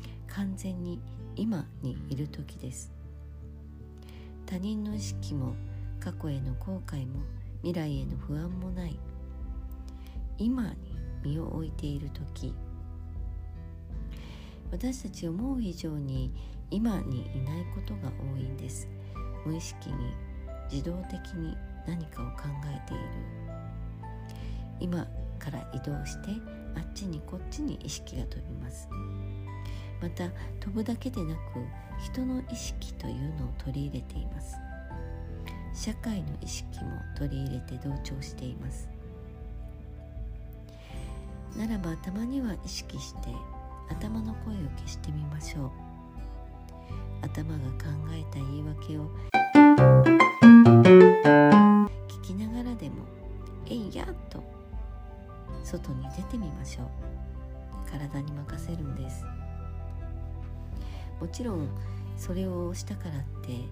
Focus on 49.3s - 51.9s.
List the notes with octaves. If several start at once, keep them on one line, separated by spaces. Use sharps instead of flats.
G5
D4
C2
E4
C6
A#3
A#2
F#3
A4
D3
G#3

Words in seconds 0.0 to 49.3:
完全に今にいる時です。他人の意識も過去への後悔も未来への不安もない。今に身を置いている時。私たち思う以上に今にいないことが多いんです。無意識に自動的に何かを考えている。今から移動してあっちにこっちに意識が飛びます。また飛ぶだけでなく人の意識というのを取り入れています。社会の意識も取り入れて同調しています。ならばたまには意識して頭の声を消してみましょう。頭が考えた言い訳を